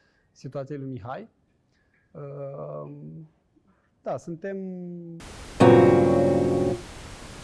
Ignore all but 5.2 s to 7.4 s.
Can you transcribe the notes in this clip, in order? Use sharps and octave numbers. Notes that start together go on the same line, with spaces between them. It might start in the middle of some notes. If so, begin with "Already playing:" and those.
G2 A#2 C#3 F#3 C4 F#4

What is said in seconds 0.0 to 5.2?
situației lui Mihai. Uh, Da, suntem